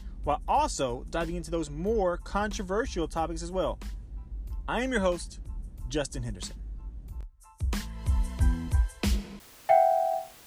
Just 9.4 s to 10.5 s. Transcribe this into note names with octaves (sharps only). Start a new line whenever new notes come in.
E5 F#5 G5